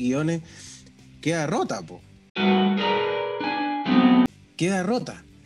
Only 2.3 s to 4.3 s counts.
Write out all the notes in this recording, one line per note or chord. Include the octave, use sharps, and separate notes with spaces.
G3 A3 F#4 A#4 B4
G#4 A#4 B4 D5 A#5
D4 G#5
F#3 A3 B3 C4